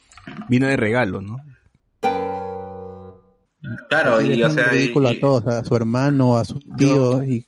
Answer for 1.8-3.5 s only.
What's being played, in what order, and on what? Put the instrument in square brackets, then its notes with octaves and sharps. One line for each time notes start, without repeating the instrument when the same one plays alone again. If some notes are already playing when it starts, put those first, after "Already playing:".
[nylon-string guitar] F#2 A#4 B4 G5 A5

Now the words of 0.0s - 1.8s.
vino de regalo, ¿no?